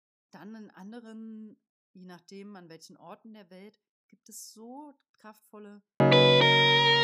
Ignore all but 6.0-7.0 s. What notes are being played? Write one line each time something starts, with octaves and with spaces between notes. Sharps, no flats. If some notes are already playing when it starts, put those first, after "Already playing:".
Already playing: C#3 F#3 A#3 D#4
B4
A#4